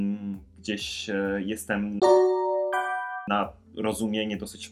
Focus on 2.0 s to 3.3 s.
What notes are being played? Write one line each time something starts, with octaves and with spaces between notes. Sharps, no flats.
F#4 D5 A#5
F#5 B5 D6 G6